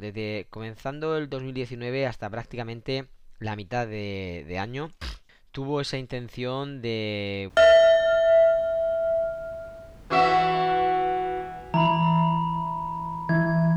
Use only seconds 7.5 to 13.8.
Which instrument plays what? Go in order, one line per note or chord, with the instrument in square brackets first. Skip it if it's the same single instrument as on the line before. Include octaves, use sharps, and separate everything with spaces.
[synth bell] E5 F6
[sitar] E3 F#4 E5
[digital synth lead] E3 [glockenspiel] A#5 B5
[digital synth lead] E3 [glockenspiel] G#6